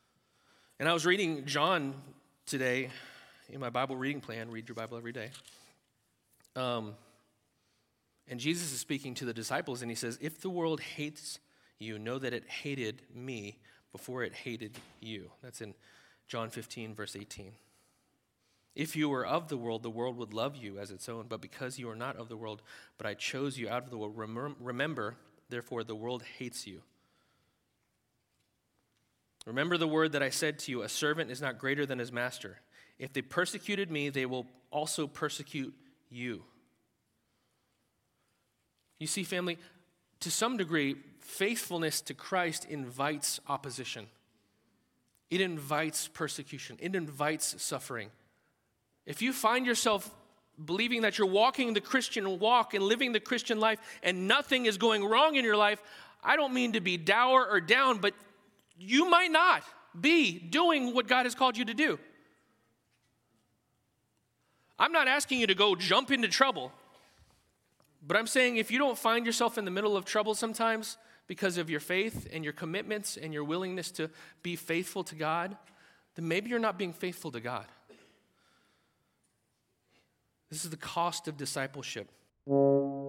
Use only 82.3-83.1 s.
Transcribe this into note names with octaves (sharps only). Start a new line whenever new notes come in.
C#3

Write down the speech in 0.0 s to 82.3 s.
And I was reading John today in my Bible reading plan, read your Bible every day. Um, and Jesus is speaking to the disciples, and he says, If the world hates you, know that it hated me before it hated you. That's in John 15, verse 18. If you were of the world, the world would love you as its own. But because you are not of the world, but I chose you out of the world, remember, therefore, the world hates you. Remember the word that I said to you a servant is not greater than his master. If they persecuted me, they will also persecute you. You see, family, to some degree, faithfulness to Christ invites opposition. It invites persecution, it invites suffering. If you find yourself believing that you're walking the Christian walk and living the Christian life and nothing is going wrong in your life, I don't mean to be dour or down, but you might not be doing what God has called you to do. I'm not asking you to go jump into trouble, but I'm saying if you don't find yourself in the middle of trouble sometimes, because of your faith and your commitments and your willingness to be faithful to God, then maybe you're not being faithful to God. This is the cost of discipleship,